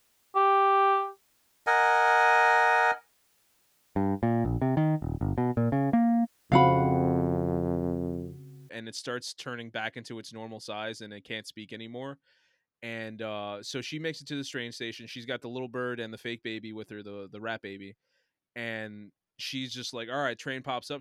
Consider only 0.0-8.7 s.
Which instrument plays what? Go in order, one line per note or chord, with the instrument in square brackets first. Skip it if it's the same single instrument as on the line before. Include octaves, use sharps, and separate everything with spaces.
[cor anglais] G4
[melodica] A#4 D#5 F#5 G#5
[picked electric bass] G2
A#2
A#1
C3
D#3
D#1
G1
B2
A#2
C#3
A#3
[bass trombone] F2 [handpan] C#3 C4 F#4 [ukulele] F5 F#5 B5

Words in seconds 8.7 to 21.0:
and it starts turning back into its normal size and it can't speak anymore and uh so she makes it to the train station she's got the little bird and the fake baby with her the the rat baby and she's just like all right train pops up.